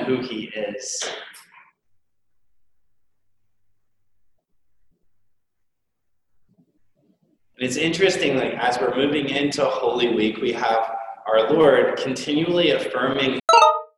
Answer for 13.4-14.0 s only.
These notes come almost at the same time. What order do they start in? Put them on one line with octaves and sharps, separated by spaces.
E5 A#4 A4 D#5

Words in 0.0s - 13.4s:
who he is. And it's interesting, like as we're moving into Holy Week, we have our Lord continually affirming